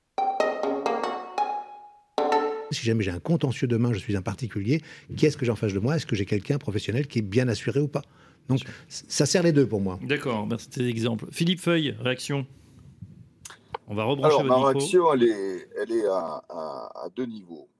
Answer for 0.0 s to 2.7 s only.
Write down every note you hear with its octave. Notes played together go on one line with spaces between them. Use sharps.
G5
D#5
C#3
A#3
F#4
G#5
D3
A4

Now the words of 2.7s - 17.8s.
Si jamais j'ai un contentieux demain, je suis un particulier, qu'est-ce que j'en face de moi? Est-ce que j'ai quelqu'un professionnel qui est bien assuré ou pas? Donc, ça sert les deux pour moi. D'accord, merci de ces exemples. Philippe Feuille, réaction? On va rebrancher Alors, ma réaction, elle est, elle est à, deux niveaux.